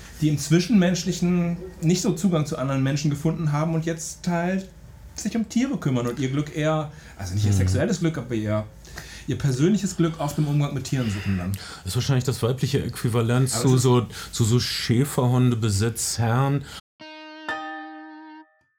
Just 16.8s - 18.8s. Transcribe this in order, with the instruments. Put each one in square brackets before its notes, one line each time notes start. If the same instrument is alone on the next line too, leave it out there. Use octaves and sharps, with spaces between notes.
[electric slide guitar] D#4
[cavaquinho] D#5 G5 [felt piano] A6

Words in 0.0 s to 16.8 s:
die im Zwischenmenschlichen nicht so Zugang zu anderen Menschen gefunden haben und jetzt halt sich um Tiere kümmern und ihr Glück eher, also nicht ihr sexuelles Glück, aber ihr, ihr persönliches Glück auf dem Umgang mit Tieren suchen dann. Das ist wahrscheinlich das weibliche Äquivalent zu so, zu so Schäferhundebesitzherren,